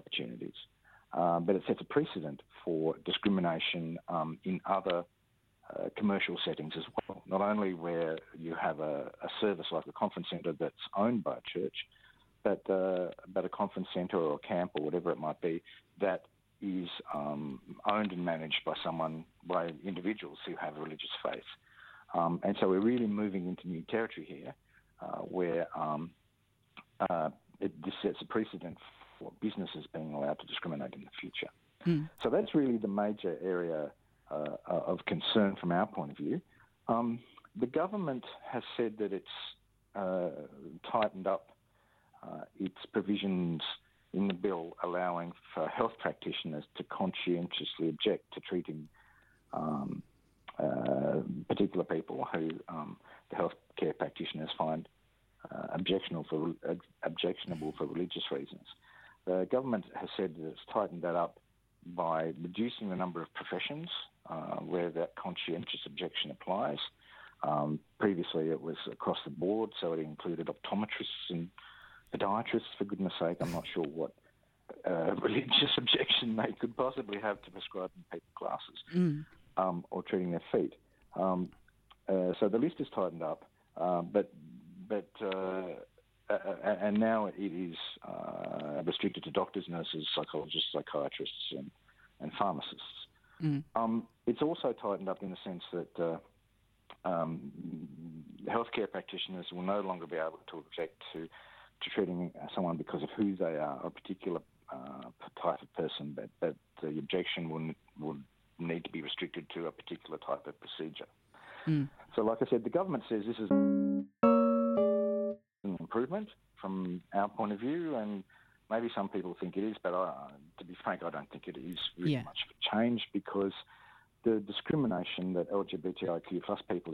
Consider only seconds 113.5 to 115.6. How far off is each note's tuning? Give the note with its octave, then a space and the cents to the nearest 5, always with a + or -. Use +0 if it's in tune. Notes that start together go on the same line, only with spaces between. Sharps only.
G#3 -45 C#4 +0
A#3 +5 C#5 +5 E6 +0
A3 -5 G#4 -20 D5 +0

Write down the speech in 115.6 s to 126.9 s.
an improvement from our point of view, and maybe some people think it is, but I, to be frank, I don't think it is really yeah. much of a change because the discrimination that LGBTIQ plus people